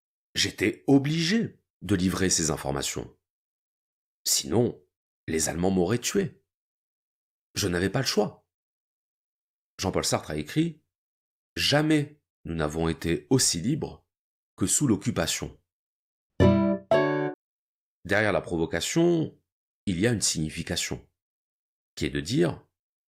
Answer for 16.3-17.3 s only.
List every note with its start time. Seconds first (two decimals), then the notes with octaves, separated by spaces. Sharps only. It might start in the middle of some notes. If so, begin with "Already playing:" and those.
16.40 F#2 B2 G3 E4 D5
16.91 D3 F#4 C#5 E5